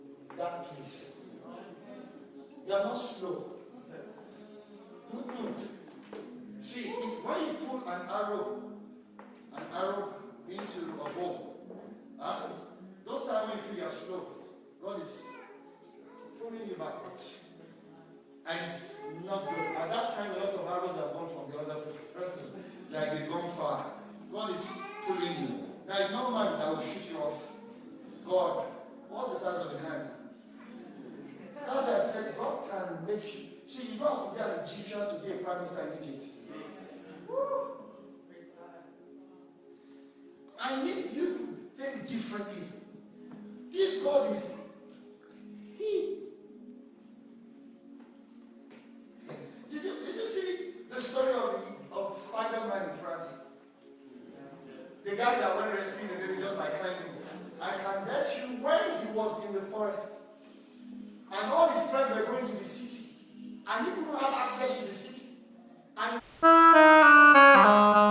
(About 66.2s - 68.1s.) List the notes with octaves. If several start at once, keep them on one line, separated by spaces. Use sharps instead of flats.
E4
D#4
D4
C#4
G3
G#3
G#3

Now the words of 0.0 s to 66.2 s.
that place. You are not slow. Mm-mm. See, if, when you pull an arrow, an arrow into a bow, huh? those times when you feel you are slow, God is pulling you backwards. And it's not good. At that time, a lot of arrows are gone from the other person, like they've gone far. God is pulling you. Now, it's not man that will shoot you off. God, what's the size of his hand? That's why I said God can make you. See, you don't have to be an Egyptian to be a prime minister in Egypt. I need you to think differently. This God is He. Did you, did you see the story of, of Spider-Man in France? The guy that went rescuing the baby just by climbing. I can bet you when he was in the forest and all his friends were going to the city and he couldn't have access to the city and